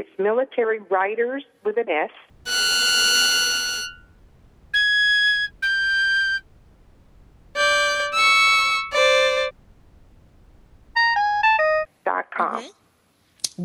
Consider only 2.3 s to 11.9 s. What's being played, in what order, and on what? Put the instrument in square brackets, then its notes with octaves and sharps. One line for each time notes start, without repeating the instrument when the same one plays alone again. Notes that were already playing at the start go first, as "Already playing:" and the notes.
[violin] F6 F#6
[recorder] G#6
G6
[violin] D5 G6
C#6 E6
C5 D5
[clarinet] A#5
G#5
A5
D#5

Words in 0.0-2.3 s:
It's military-writers with an S